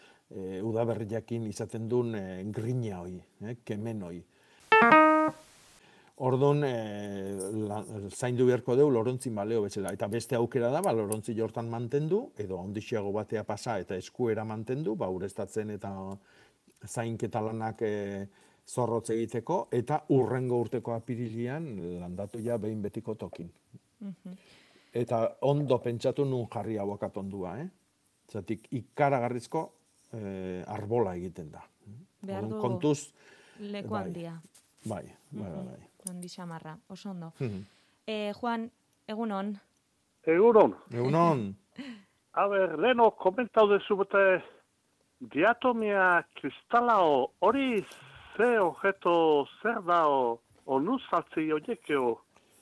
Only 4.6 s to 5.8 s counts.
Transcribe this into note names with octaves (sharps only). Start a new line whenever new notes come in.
A4
A#3
D#4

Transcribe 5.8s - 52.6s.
Orduan, e, la, zaindu beharko deu lorontzin baleo bezala. Eta beste aukera da, ba, lorontzi jortan mantendu, edo ondixeago batea pasa eta eskuera mantendu, ba, ureztatzen eta zainketa lanak e, zorrotz egiteko, eta urrengo urteko apirilian landatu ja behin betiko tokin. Mhm. Eta ondo pentsatu nun jarri hauakat ondua, eh? Zatik ikaragarrizko eh, arbola egiten da. Behar Orduan, du kontuz, leku bai. handia. bai, bai, bai, bai. Handi xamarra, oso ondo. E, Juan, egunon. Egunon. Egunon. A ber, leno komentau dezu bete diatomia kristalao hori ze objeto zer da o, o nuzaltzi oiekeo.